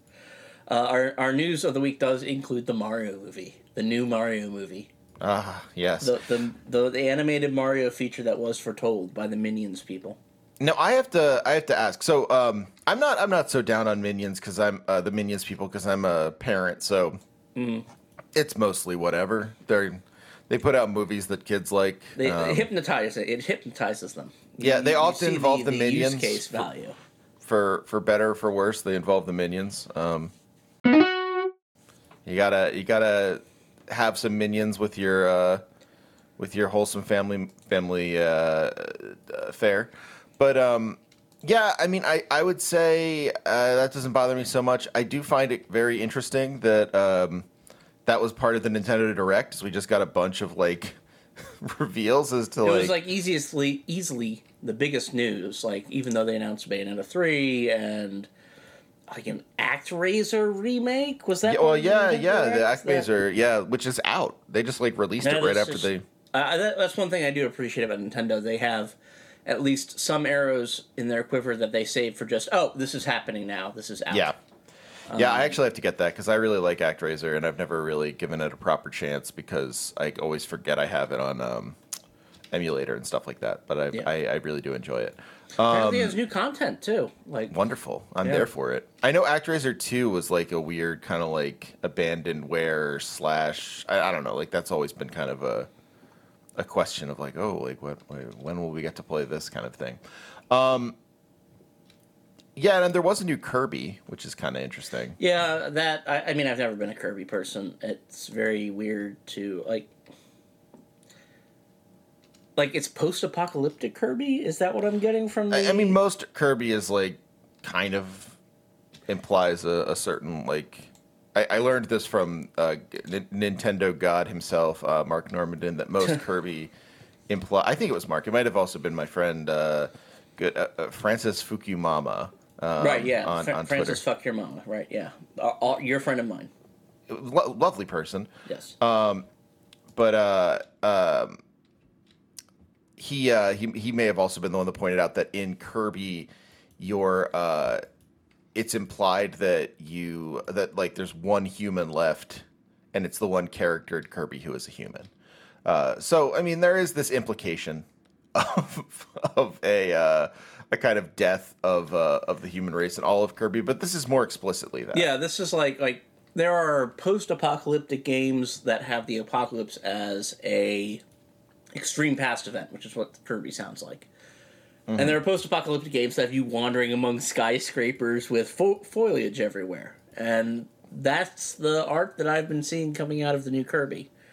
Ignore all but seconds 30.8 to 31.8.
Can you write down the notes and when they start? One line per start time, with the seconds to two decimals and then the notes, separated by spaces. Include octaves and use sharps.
30.85 B3
30.93 D#4
31.00 F#4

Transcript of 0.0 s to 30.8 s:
Uh, our our news of the week does include the Mario movie, the new Mario movie, Ah, yes. the the the, the animated Mario feature that was foretold by the Minions people. Now I have to I have to ask. So um, I'm not I'm not so down on Minions because I'm uh, the Minions people because I'm a parent. So it's mostly whatever. They're they put out movies that kids like. They, Um, they hypnotize it. It hypnotizes them. Yeah, they You- often involve the use Minions case for- value. for for better or for worse, they involve the minions. Um,